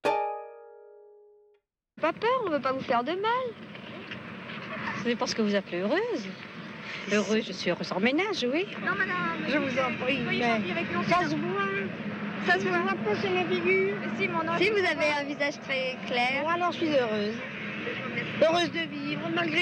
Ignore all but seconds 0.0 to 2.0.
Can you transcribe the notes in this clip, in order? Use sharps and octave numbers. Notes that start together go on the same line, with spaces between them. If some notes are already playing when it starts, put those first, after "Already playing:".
G#4 A#4 D5 D#5 G#5 A5